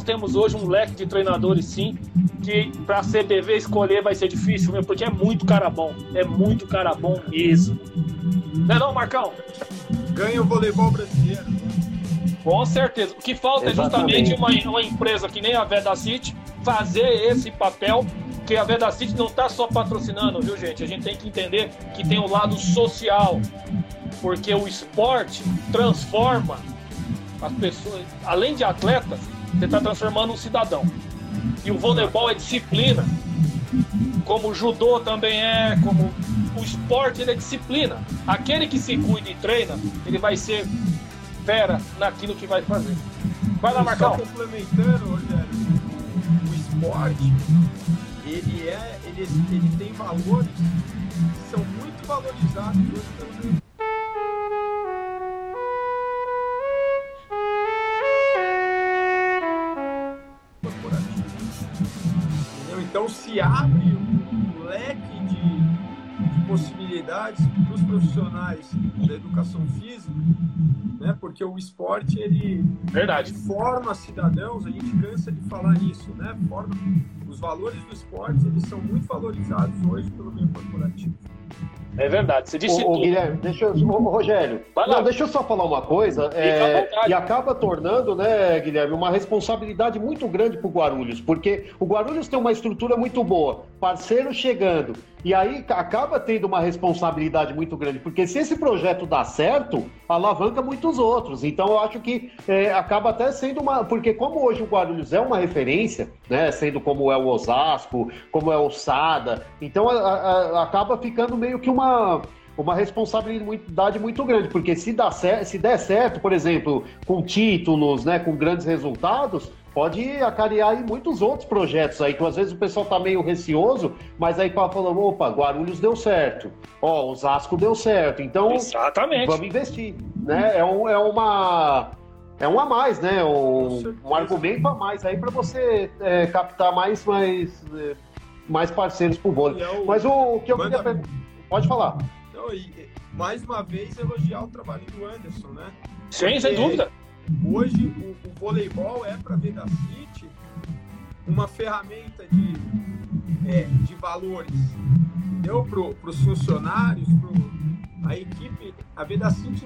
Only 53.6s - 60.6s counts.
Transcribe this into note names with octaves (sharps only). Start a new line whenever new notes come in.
A4
G#4
G#4
F#4
F#4
B4
B4
C#5
G#4
A4
C#5
F#4
E4
C#4